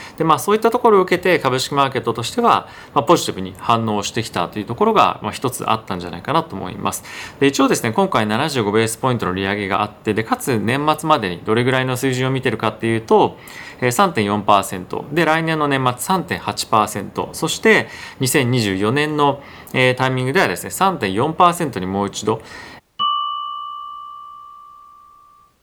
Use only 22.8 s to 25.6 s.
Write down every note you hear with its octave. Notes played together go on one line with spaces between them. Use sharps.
C#6 D6 F#7